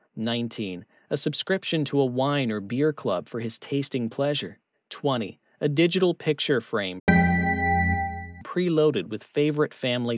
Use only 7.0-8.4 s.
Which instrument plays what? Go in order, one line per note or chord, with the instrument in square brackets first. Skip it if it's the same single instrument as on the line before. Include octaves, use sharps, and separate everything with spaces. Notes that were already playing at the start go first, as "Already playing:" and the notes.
[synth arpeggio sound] F2 G#3 G5 B6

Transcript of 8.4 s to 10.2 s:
preloaded with favorite family